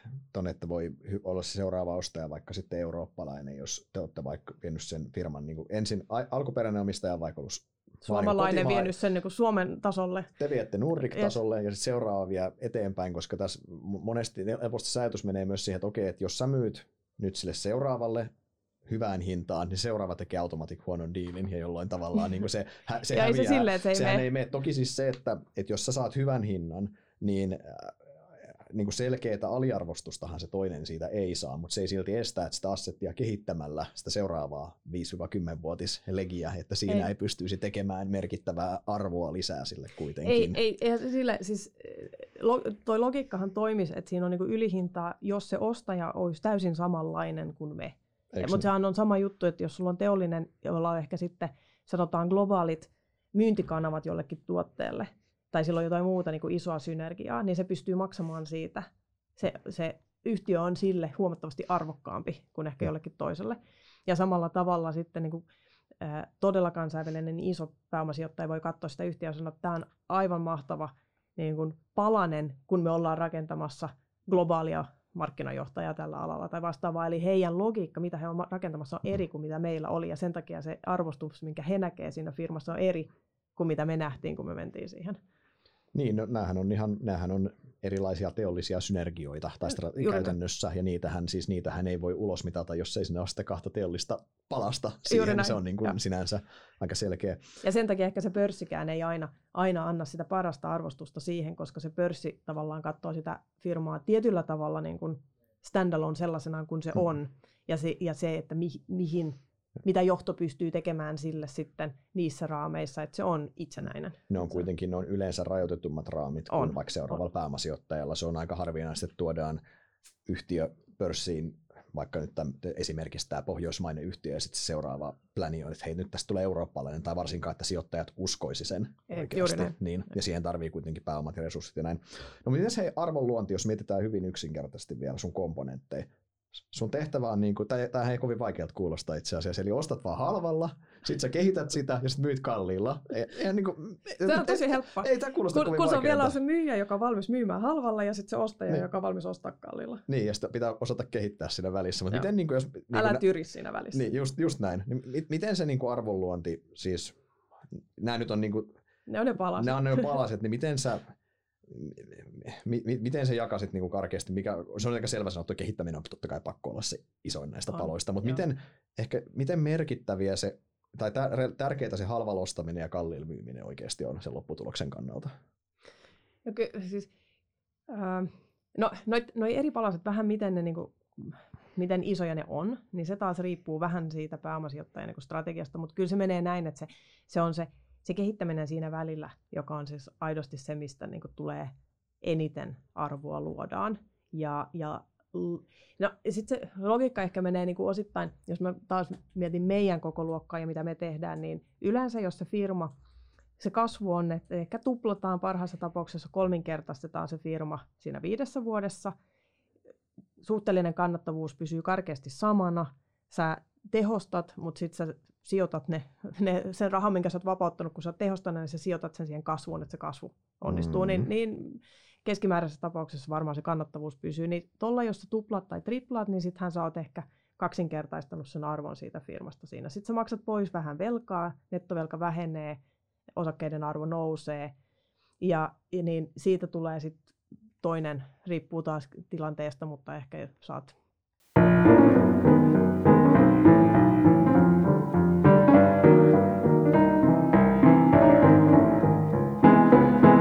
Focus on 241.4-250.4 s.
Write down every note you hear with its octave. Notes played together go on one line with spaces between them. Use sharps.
A#1
A2 F3 A#3 D4
C#4
C4
F#2 B3
D#3 G#3 B3
F#2
D#3 G#3 B3
C#4
B1 C4
A2 E3
B1
A2 E3
C4
F2 C#4
D3 G3
F2
D3 G3
C#4
G2 D4
D#3 F#3 A#3
G2
D#3 F#3 A#3
D4
C2 D#4
C3
E3
C2
C3 E3
A1 D4
D#4
D4
G#2 D#3 C4
D4
A1 C#4
G#2 D#3
C#2
C3 E3 G#3 B3
C#2 B3
C3 E3 G#3 B3